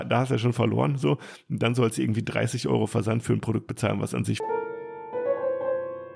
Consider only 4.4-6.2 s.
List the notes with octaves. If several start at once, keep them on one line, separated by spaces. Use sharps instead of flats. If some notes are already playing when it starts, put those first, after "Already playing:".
Already playing: A4
A#4
B4
C#5
C5
C5